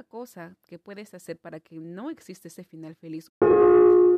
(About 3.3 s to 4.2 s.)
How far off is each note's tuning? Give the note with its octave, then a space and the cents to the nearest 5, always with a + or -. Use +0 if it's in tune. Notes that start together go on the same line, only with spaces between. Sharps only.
F4 +35 G#4 +0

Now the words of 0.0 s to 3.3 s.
cosa que puedes hacer para que no exista ese final feliz,